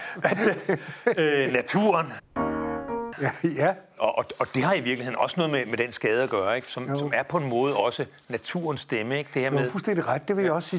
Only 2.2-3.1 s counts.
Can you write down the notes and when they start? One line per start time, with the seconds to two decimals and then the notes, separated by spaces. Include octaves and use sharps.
2.36 D#2 D#3 A#3 C#4 D#4 C#5
2.88 A#3 A#4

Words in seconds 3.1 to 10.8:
Ja, ja. Og, og, og det har i virkeligheden også noget med, med den skade at gøre, ikke? Som, Jo. som er på en måde også naturens stemme. Ikke? Det her Du har med, fuldstændig ret, det vil jeg også sige.